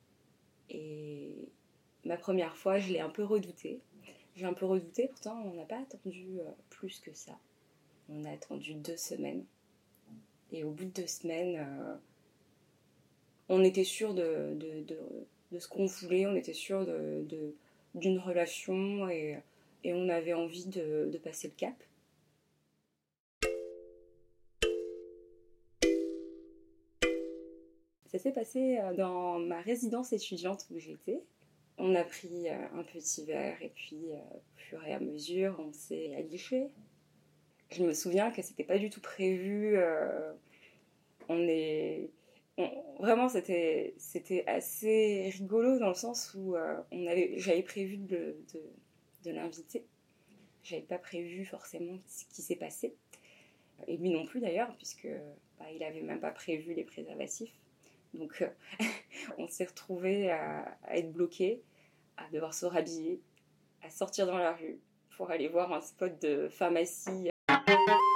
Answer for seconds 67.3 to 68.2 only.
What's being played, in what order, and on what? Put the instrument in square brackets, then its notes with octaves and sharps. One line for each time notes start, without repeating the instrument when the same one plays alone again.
[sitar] C3
G3
[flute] A#5
[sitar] G#3 [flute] A#5
[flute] C6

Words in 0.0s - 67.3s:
Et ma première fois, je l'ai un peu redouté. J'ai un peu redouté, pourtant on n'a pas attendu euh, plus que ça. On a attendu deux semaines. Et au bout de deux semaines, on était sûr de de ce qu'on voulait, on était sûr de, d'une relation et, et, on avait envie de, de passer le cap. Ça s'est passé euh, dans ma résidence étudiante où j'étais. On a pris euh, un petit verre et puis euh, au fur et à mesure on s'est aguiché. Je me souviens que c'était pas du tout prévu. on est vraiment c'était c'était assez rigolo dans le sens où euh, on avait j'avais prévu de, l'inviter. J'avais pas prévu forcément ce qui s'est passé. Et lui non plus d'ailleurs puisque bah, il avait même pas prévu les préservatifs. Donc euh, on s'est retrouvé à, être bloqué à devoir se rhabiller à sortir dans la rue pour aller voir un spot de pharmacie